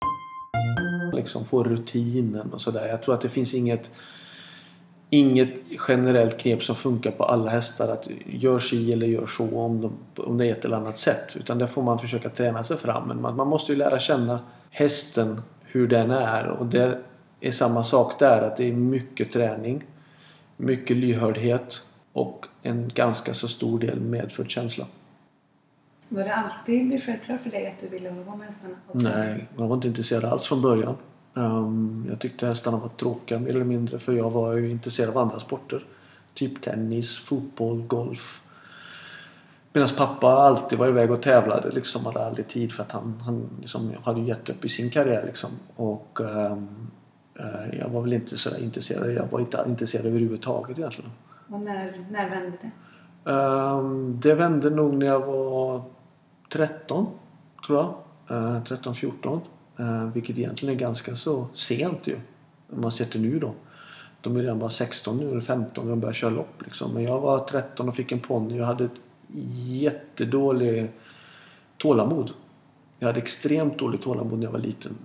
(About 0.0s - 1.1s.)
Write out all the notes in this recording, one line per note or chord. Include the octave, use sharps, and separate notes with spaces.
C6
A#2 F5
F3 G6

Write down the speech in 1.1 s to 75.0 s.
Liksom, få rutinen och sådär. Jag tror att det finns inget inget generellt knep som funkar på alla hästar att gör si eller gör så om, de, om det är ett eller annat sätt. Utan där får man försöka träna sig fram. Men man, man måste ju lära känna hästen hur den är. Och det är samma sak där. Att det är mycket träning. Mycket lyhördhet. Och en ganska så stor del medfödd känsla. Var det alltid självklart för dig att du ville på med hästarna? Nej, jag var inte intresserad alls från början. Um, jag tyckte hästarna var tråkiga mer eller mindre för jag var ju intresserad av andra sporter. Typ tennis, fotboll, golf. Medan pappa alltid var iväg och tävlade liksom. Hade aldrig tid för att han, han liksom, hade gett upp i sin karriär liksom. Och um, uh, jag var väl inte så intresserad. Jag var inte intresserad överhuvudtaget egentligen. Och när, när vände det? Um, det vände nog när jag var 13 tror jag. Eh, 13-14. Eh, vilket egentligen är ganska så sent ju. Om man ser till nu då. De är redan bara 16 nu eller 15 när de börjar köra lopp liksom. Men jag var 13 och fick en ponny Jag hade ett jättedålig tålamod. Jag hade extremt dåligt tålamod när jag var liten.